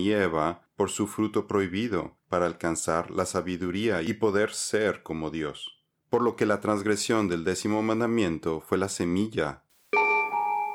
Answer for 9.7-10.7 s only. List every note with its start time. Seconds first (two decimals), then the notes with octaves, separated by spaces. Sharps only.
9.93 G#4 A5 D7
10.32 G#5 A#5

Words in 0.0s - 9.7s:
y Eva por su fruto prohibido para alcanzar la sabiduría y poder ser como Dios. Por lo que la transgresión del décimo mandamiento fue la semilla